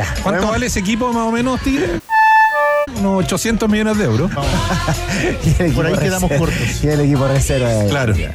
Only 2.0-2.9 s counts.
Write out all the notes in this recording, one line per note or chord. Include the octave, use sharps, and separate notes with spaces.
A5
D5